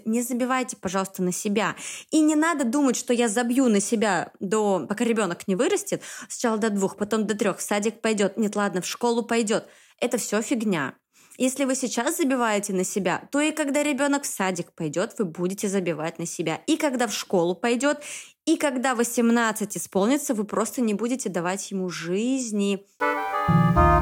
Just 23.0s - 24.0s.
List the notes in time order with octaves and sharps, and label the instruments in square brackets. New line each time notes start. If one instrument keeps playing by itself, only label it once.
[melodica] D4 A4 B4
G5
G#4 D5
[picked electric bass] B2 D#3 F3
[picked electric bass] A#1 D#2 A#2 [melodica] D#4 F4